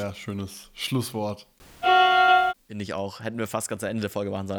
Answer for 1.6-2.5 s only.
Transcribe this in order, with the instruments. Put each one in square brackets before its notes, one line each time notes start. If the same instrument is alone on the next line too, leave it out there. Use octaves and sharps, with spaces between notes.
[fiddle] F#4 [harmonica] F5